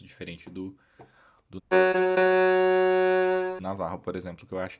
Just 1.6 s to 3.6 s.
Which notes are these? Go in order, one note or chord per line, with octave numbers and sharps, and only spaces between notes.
F#3
F#3
F#3